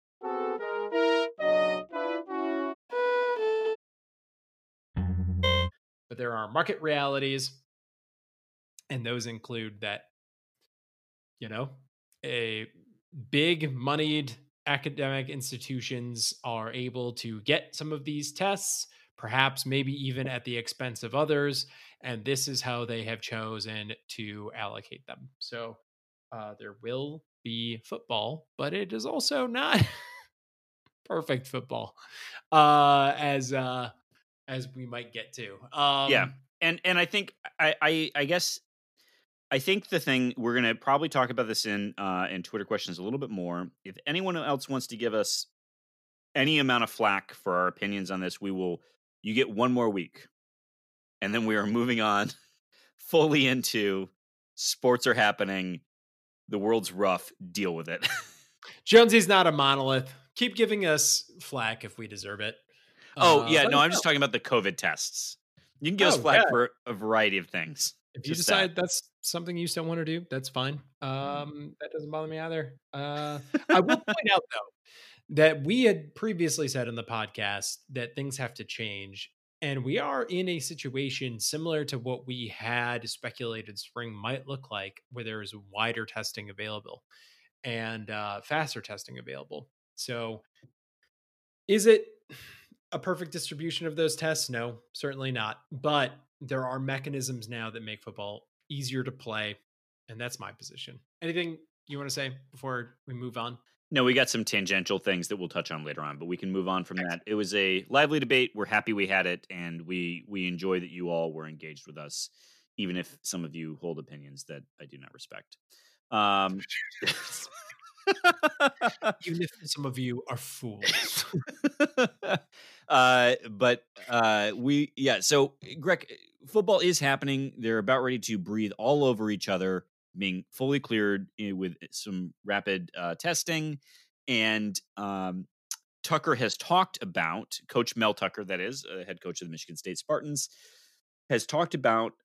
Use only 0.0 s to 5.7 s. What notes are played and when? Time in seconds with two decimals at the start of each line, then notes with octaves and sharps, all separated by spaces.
0.23 B3 C4 F#4 G#4 A4
0.58 G#3 A#4
0.92 E4 A#4
1.40 B1 C#3 F#3 D4 D#5
1.92 D4 E4 F4 B4
2.29 C#4 E4 F#4
2.93 B4
3.39 A4
4.96 F2 F#3 G3
5.43 C5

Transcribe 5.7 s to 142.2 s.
But there are market realities, and those include that, you know, a big moneyed academic institutions are able to get some of these tests, perhaps maybe even at the expense of others. And this is how they have chosen to allocate them. So uh, there will be football, but it is also not perfect football uh, as uh, as we might get to. Um, yeah, and and I think I, I I guess I think the thing we're going to probably talk about this in uh, in Twitter questions a little bit more. If anyone else wants to give us any amount of flack for our opinions on this, we will. You get one more week, and then we are moving on fully into sports are happening. The world's rough. Deal with it. Jonesy's not a monolith. Keep giving us flack if we deserve it. Oh uh, yeah, no, I'm just talking about the COVID tests. You can give oh, us flack yeah. for a variety of things. If you decide that's something you still want to do, that's fine. Um, that doesn't bother me either. Uh, I will point out though that we had previously said in the podcast that things have to change, and we are in a situation similar to what we had speculated spring might look like, where there is wider testing available and uh, faster testing available. So, is it a perfect distribution of those tests? No, certainly not. But there are mechanisms now that make football easier to play. And that's my position. Anything you want to say before we move on? No, we got some tangential things that we'll touch on later on, but we can move on from that. It was a lively debate. We're happy we had it, and we we enjoy that you all were engaged with us, even if some of you hold opinions that I do not respect. Um, Even if some of you are fools. uh, but uh, we yeah. So Grech, football is happening. They're about ready to breathe all over each other, being fully cleared eh, with some rapid uh, testing, and um, Tucker has talked about Coach Mel Tucker, that is uh, head coach of the Michigan State Spartans, has talked about